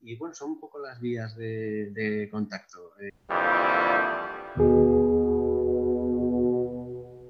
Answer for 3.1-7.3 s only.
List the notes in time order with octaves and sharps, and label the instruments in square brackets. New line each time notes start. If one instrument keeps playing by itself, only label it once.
[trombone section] F2 A#2 D3 E3 G3
[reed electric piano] D#2 G#4 [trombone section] B2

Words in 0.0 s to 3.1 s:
bueno, son un poco las vías de, contacto.